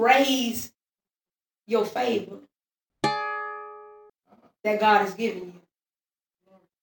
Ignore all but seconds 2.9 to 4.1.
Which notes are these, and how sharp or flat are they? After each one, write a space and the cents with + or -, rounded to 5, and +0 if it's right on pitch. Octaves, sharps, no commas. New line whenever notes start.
G#4 +20 D5 +0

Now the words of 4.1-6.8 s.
that God has given you.